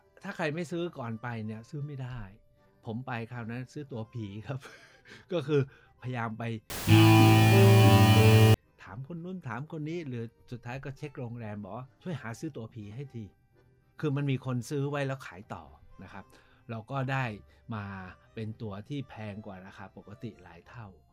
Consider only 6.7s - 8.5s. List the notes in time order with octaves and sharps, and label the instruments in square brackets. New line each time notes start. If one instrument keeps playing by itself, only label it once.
[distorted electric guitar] A2 [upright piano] E3
[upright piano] C3
G3
G2
A3